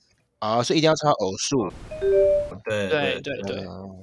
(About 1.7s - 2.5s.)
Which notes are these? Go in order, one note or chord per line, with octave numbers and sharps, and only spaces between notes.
D#5
G4
D5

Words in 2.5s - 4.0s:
对对对对。